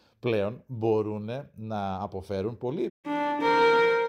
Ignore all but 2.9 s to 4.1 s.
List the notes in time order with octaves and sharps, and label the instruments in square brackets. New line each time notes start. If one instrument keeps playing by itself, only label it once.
[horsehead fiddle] D4
A#4 C5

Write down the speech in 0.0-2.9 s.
πλέον μπορούν να αποφέρουν πολύ